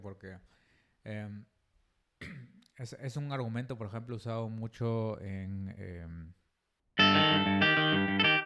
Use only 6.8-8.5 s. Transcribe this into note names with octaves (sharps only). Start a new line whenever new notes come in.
G2 A4
D#3
G2
G2
D#3 G4
D#3
G2
G2
A4
D#3 G4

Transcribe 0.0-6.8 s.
porque em, es, es un argumento, por ejemplo, usado mucho en, em,